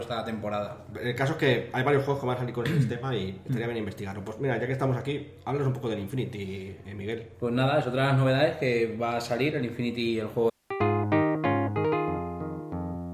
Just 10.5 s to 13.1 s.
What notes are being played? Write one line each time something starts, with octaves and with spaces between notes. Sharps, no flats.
G4
G#2 F4 G#4
D#3 D#4 G4
G#2 C#4 F4
D#3 G#4
A#4
F4 G#4
F2
D#3
F2